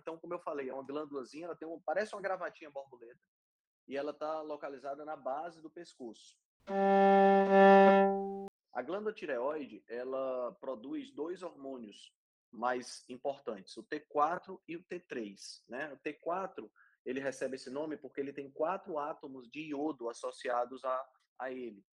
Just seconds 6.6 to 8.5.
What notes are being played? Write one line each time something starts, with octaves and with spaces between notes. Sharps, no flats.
G3
G3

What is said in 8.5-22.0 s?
A glândula tireoide, ela produz dois hormônios mais importantes, o T4 e o T3, né? O T4, ele recebe esse nome porque ele tem quatro átomos de iodo associados a, a ele